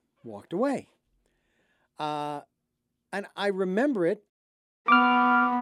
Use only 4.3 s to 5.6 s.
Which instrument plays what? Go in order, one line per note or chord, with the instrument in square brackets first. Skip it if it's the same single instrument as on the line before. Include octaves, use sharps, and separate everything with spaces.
[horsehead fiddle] B3 [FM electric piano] D6 F6